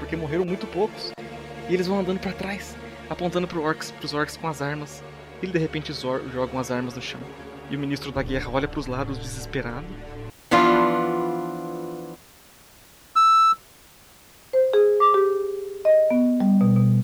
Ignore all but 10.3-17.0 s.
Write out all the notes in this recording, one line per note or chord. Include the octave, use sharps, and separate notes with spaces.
E3 F3 B3 D4 F4
E6
C5
G#4
D6
G4
D#5
B3
G3
B2
B2